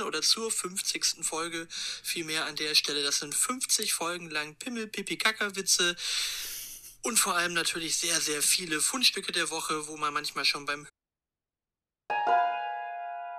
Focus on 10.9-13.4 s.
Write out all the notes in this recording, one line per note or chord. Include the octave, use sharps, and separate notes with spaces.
G#5 A#5
B4 F5